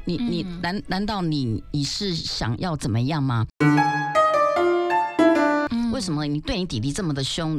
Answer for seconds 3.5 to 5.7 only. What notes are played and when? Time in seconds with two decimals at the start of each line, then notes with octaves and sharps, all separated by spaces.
3.60 D3
3.77 G#5
4.15 D#5
4.34 D5
4.56 F4
4.90 A5
5.19 E4
5.35 D4